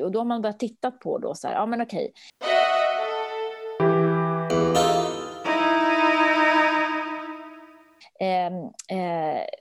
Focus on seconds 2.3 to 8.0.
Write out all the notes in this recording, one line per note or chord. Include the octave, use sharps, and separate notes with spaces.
F#4 D#5 E5 F#5
A4
E3 E4 G4
E2
D#4 F4 A4
D#4 E4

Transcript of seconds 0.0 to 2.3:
Och då har man börjat titta på då så här, ja men okej,